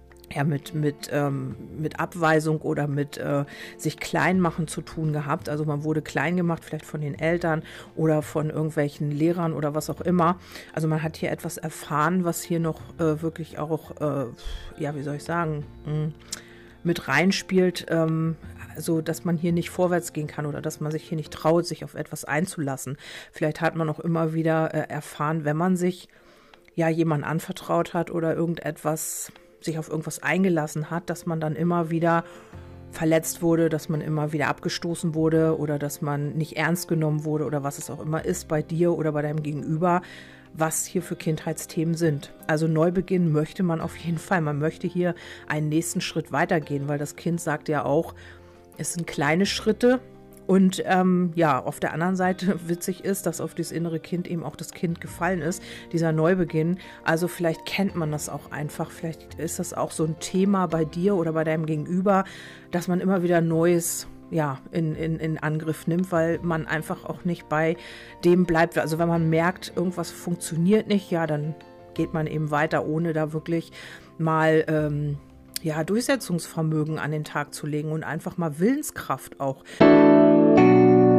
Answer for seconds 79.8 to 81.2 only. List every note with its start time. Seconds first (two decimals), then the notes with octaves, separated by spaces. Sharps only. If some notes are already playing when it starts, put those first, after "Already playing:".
79.81 E3 A3 D4 E4 F#4 A4
80.57 B2 F#3 D4 F#4